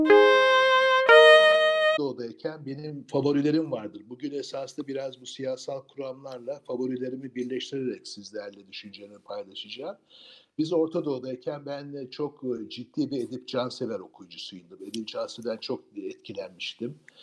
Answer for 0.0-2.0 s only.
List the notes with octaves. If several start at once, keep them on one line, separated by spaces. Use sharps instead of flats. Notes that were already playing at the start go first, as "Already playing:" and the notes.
Already playing: D#4
G#4 C5
A#4 D#5
D#5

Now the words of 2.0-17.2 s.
Doğu'dayken benim favorilerim vardır. Bugün esasında biraz bu siyasal kuramlarla favorilerimi birleştirerek sizlerle düşüncelerimi paylaşacağım. Biz Orta Doğu'dayken ben çok e, ciddi bir Edip Cansever okuyucusuydum. Edip Cansever'den çok etkilenmiştim.